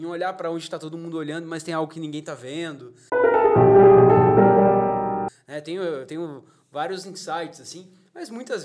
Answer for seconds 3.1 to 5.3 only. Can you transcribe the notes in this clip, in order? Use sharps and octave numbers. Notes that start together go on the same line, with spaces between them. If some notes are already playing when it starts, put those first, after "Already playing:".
B4
A#4
A4
G#4
B1 G4
G3 G4
G#4
B1
A4
B1
G3 A#4
G3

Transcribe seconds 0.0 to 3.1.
olhar para onde está todo mundo olhando, mas tem algo que ninguém está vendo.